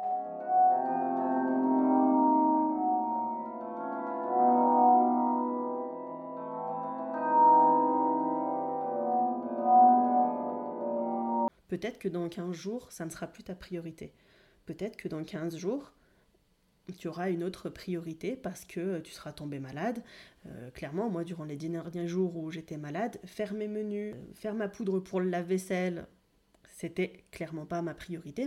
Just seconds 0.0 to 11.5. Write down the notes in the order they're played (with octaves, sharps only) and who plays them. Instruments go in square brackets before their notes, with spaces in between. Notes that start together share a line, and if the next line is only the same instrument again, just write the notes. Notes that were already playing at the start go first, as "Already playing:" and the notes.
Already playing: [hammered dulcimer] G#3 F#4
C#4
F3
F#4
C3
C3
F3
A3
C3
C3
D#3
D#3
G3
A#3
D#3
D#3
A2
A2
F#3
A#3
A2
A2
E3
F4
A3
C#4
E3
F4
B2
D#4
G3
B3
B2
D#4
E3
E3
G#3
C4
E3
E3
E3
E3
A3
C4
E3
E3
E3
D#4
G#3
C4
E3
D#4
G2
C4
E3
G3
G2
C4
A#2
B3
F3
G#3
A#2
B3
G2
G#3
D3
F3
G2
G#3
A#2
A#2
G3
A#3
A#2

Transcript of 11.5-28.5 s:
Peut-être que dans 15 jours, ça ne sera plus ta priorité. Peut-être que dans 15 jours, tu auras une autre priorité parce que tu seras tombé malade. Euh, clairement, moi, durant les derniers jours où j'étais malade, faire mes menus, faire ma poudre pour le lave-vaisselle, c'était clairement pas ma priorité.